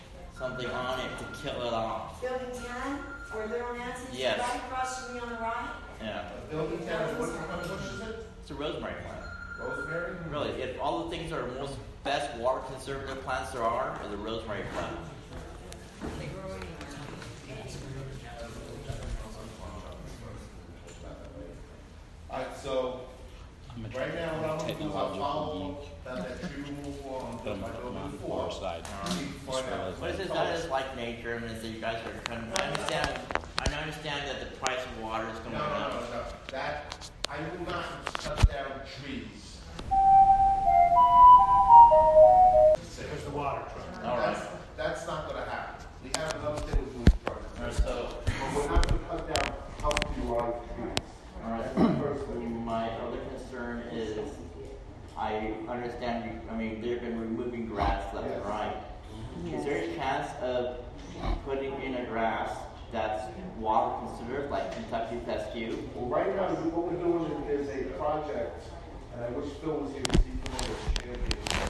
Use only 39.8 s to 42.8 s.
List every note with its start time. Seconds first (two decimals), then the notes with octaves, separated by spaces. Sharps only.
39.91 G5
40.28 G5
40.65 F5
40.96 B5
41.39 G5
41.68 A#5
41.91 D#5
42.22 F#5
42.52 D#5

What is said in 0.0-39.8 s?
something on it to kill it off. Building ten, or Little Nancy's? Yes. Right across from me on the right? Yeah. Building ten, what kind of bush is it? It's a rosemary plant. Rosemary? Really, if all the things that are most best water conservative plants there are, are the rosemary plant. Alright, so, right now, what I'm gonna do is I'll follow that, that tree removal form, Put them by on building the four. far side. Need to find out. What it says that is like nature, and it's that you guys are trying to, I understand, I understand that the price of water is No, going no, up. no, no, that, I will not cut down trees.